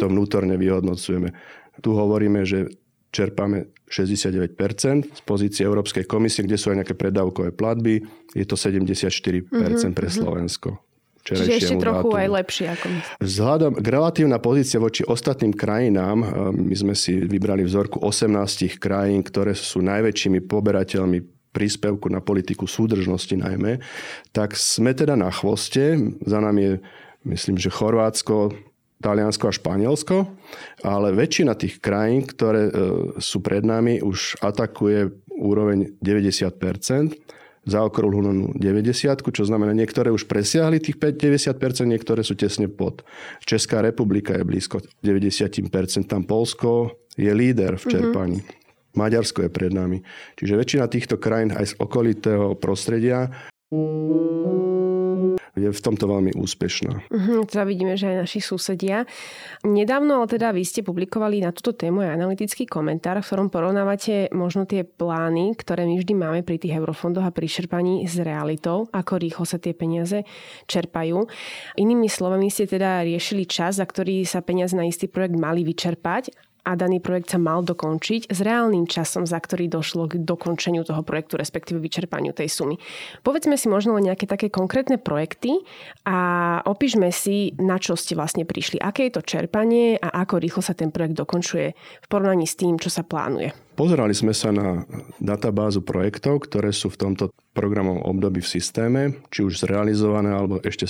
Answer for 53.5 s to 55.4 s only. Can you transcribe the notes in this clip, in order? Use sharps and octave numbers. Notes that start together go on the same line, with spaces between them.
D#3
E3
F#3
F#3